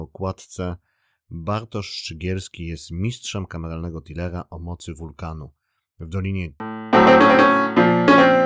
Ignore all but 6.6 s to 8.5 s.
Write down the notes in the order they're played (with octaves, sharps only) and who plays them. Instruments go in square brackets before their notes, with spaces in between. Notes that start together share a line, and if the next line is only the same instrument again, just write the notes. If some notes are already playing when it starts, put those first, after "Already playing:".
Already playing: [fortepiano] A2
A2 F#3 C4
C4
C#4
C4
C#4
A#2 F3
C#4
C4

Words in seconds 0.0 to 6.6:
okładce Bartosz Szczygielski jest mistrzem kameralnego tillera o mocy wulkanu. W Dolinie